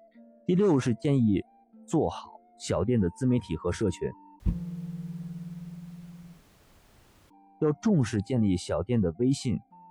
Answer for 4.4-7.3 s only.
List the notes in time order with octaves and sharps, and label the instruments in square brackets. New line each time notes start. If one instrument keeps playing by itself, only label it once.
[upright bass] D#3 F3